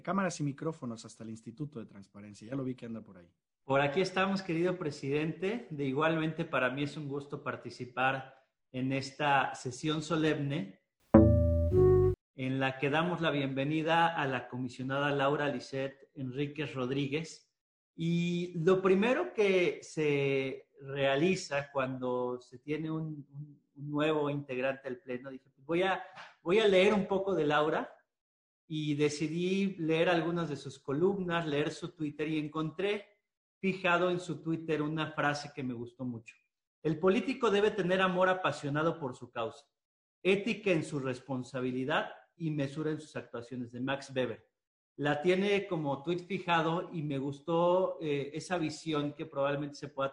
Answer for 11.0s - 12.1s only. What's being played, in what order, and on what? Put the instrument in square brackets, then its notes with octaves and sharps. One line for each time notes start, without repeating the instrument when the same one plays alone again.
[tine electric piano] E2 D5 [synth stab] A2
[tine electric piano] G1 G2 [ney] F#4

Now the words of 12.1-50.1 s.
en la que damos la bienvenida a la comisionada Laura Lisset Enríquez Rodríguez. Y lo primero que se realiza cuando se tiene un, nuevo integrante del Pleno, dije, pues voy, a, voy a leer un poco de Laura y decidí leer algunas de sus columnas, leer su Twitter y encontré fijado en su Twitter una frase que me gustó mucho. El político debe tener amor apasionado por su causa, ética en su responsabilidad y mesura en sus actuaciones, de Max Weber. La tiene como tweet fijado y me gustó eh, esa visión que probablemente se pueda